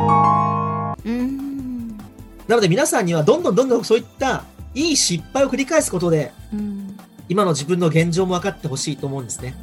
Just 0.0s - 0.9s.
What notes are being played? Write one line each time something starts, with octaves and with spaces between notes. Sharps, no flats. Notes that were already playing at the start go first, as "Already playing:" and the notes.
Already playing: G#2 D#3 A#3 G#5 A#5
C#6
C6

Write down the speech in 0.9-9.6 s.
うん。なので皆さんにはどんどんどんどんそういったいい失敗を繰り返すことで、うん。今の自分の現状も分かってほしいと思うんですね。